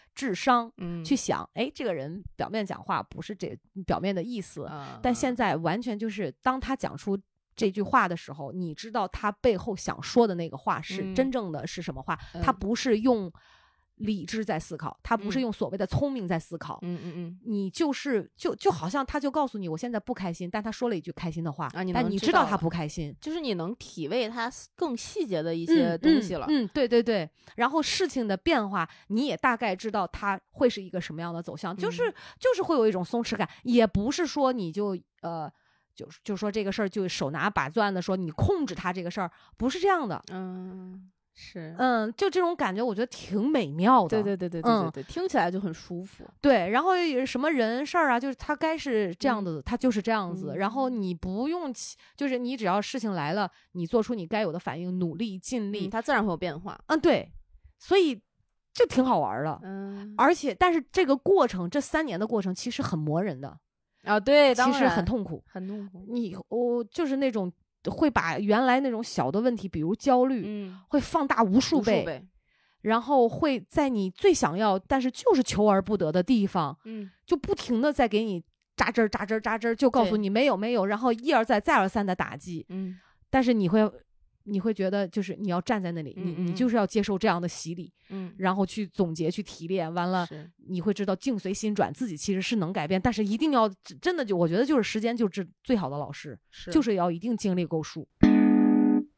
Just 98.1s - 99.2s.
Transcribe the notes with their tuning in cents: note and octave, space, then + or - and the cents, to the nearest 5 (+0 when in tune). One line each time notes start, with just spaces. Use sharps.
G#3 +0 B3 +0 D4 +20